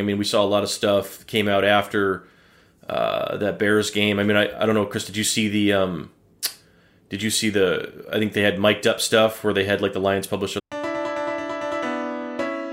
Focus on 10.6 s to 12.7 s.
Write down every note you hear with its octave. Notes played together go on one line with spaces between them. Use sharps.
D4
E4
D4
E4
D4
E4
D4
E4
D4
E4
B3 D4
C#4 E4